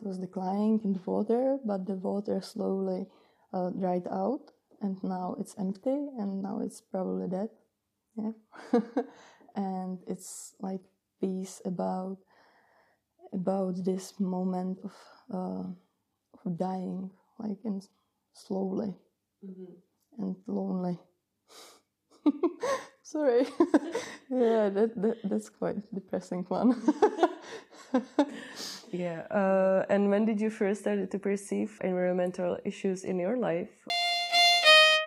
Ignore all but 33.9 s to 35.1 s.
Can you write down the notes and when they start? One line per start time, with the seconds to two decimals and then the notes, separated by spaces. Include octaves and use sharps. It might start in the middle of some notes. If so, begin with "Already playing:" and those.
Already playing: F5
34.32 F5
34.64 D#5